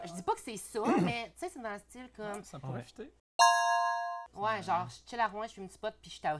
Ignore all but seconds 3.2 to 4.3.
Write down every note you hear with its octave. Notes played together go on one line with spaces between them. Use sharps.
F5 A#5 C6 G#6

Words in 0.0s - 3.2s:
Je dis pas que c'est ça, mais tu sais, c'est dans le style comme. Ça pourrait fitter.